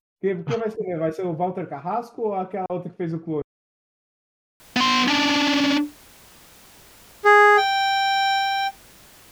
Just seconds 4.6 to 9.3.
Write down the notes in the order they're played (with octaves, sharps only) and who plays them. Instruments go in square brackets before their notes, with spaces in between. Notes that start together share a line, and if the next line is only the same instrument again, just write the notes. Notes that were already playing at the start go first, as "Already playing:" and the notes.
[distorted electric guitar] B3 C6
C#4 D4
[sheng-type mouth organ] G#4
G5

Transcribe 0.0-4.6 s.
Quem, quem vai ser? Vai ser o Walter Carrasco ou aquela outra que fez o clone?